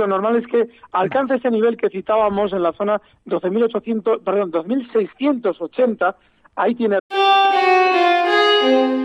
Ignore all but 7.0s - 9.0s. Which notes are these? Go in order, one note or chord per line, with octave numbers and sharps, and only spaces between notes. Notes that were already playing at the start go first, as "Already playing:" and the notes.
G4
F#4
F4
G#4
C4